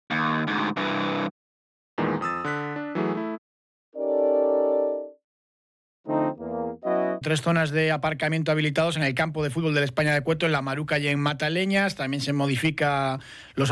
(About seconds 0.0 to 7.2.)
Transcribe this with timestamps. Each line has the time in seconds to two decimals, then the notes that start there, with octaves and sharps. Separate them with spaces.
0.11 D#2
0.47 D2 G#2
0.77 G2 E3
1.98 E2 A#2 D#3 E3 G#3
2.21 F2 D#6 E6 A6
2.44 D3 F#6 B6
2.76 D4
2.95 E3 F#3 A3 G#4
3.15 A3 E4
3.96 C#4 D#4 G4 A4 A#4 D5
6.06 D3 F3 A3 C4 D#4
6.38 E2 A#3
6.84 F#3 B3 C#4 E4 F#4 D#5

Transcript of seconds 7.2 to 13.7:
tres zonas de aparcamiento habilitados en el campo de fútbol de la España de Cueto, en La Maruca y en Mataleñas. También se modifica los